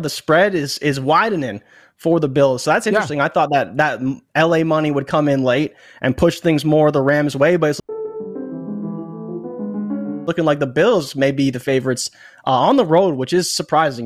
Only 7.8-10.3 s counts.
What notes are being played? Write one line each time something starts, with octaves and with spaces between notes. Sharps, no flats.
A4
A4
G3
C4
E3
G#3
E3
E3
A3
F3
B3
G#3
G#3
C#4
D3